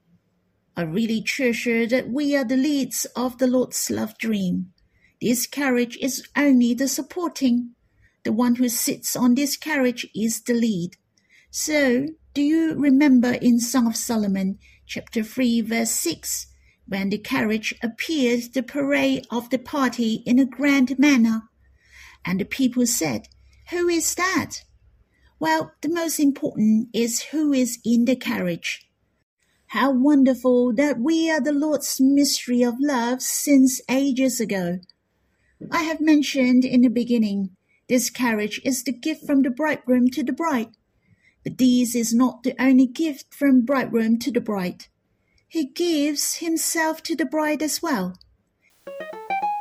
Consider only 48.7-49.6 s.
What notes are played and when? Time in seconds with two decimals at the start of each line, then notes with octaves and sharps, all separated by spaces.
48.87 C#5
49.00 D#5
49.13 A4
49.30 G5
49.42 G#5